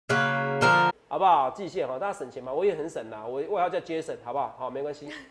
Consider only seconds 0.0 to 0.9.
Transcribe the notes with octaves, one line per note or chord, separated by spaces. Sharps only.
C#3 F#3 A#3 B4
D3 F3 A#3 A#4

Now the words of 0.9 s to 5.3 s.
好不好？季线哈，大家省钱嘛，我也很省呐，我我要叫节省，好不好？好，没关系